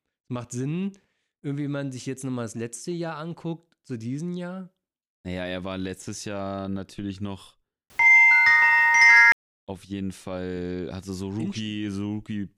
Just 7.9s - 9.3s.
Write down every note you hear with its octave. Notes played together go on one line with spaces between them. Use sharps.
A#5 C7
A#5
F#6
D#6 A#6
A#5
A#5
A#5 C7
A#6
F6 G#6
A#6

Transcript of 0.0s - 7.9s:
Es macht Sinn, irgendwie, wenn man sich jetzt nochmal das letzte Jahr anguckt, zu diesem Jahr. Naja, er war letztes Jahr natürlich noch